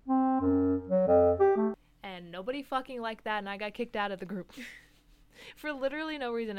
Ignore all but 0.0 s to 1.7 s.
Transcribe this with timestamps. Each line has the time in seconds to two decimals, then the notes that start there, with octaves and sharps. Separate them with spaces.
0.08 C4
0.41 F#2
0.89 F#3
1.08 F2
1.40 G4
1.57 A3